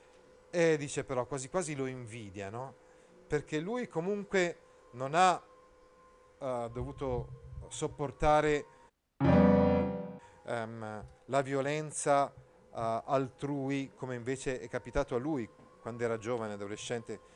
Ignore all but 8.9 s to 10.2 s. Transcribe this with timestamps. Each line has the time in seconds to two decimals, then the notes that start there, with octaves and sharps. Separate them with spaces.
9.20 C#3
9.24 F2
9.29 G3
9.33 B3